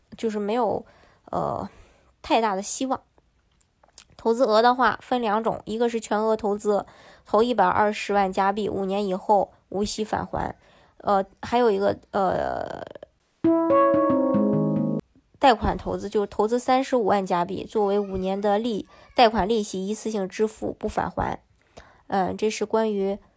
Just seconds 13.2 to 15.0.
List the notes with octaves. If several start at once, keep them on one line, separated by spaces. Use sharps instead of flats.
E4
C#5
D#4
C4
G#3
D#3
A#3